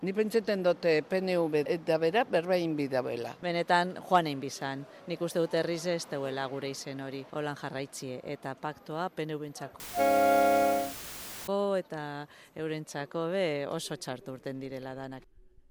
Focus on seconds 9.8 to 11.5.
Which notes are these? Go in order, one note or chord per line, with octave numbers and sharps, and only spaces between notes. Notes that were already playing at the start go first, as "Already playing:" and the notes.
G#2 C#4 F5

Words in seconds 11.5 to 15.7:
eta eurentzako be oso txartu urten direla danak.